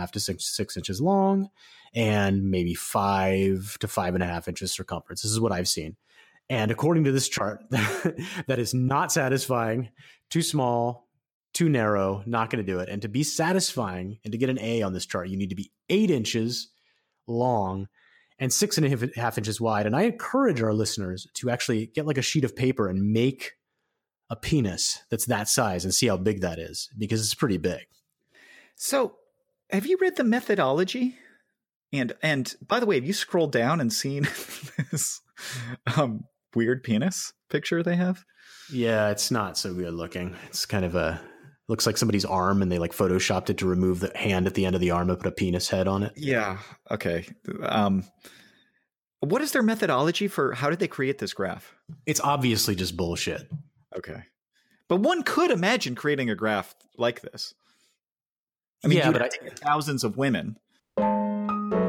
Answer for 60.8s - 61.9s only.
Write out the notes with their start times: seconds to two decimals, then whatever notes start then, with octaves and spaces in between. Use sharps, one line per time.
60.97 G#3 C5 D#5 A5
61.49 D#6
61.71 F#2 A4 B4